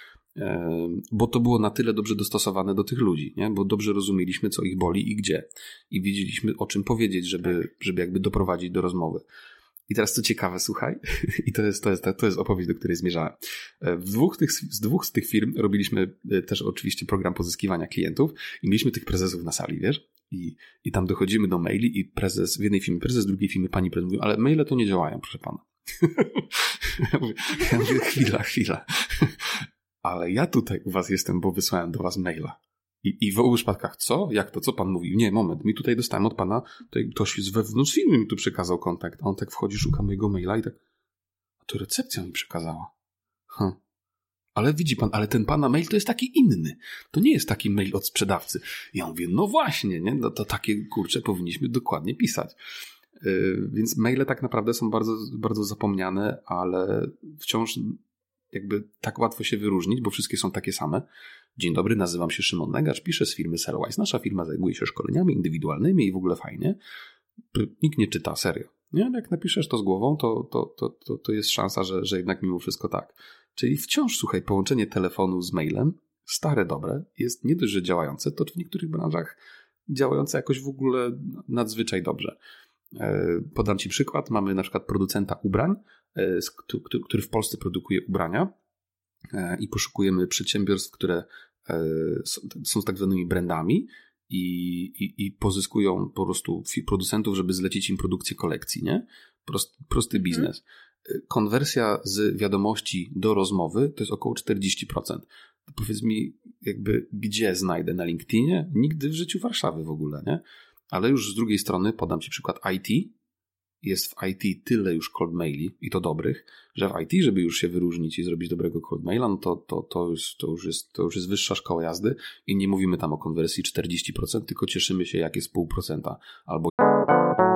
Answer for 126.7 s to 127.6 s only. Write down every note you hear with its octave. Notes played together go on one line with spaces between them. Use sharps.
D3 G#3 B3
D3 F3 B3 F#5
A2 F#3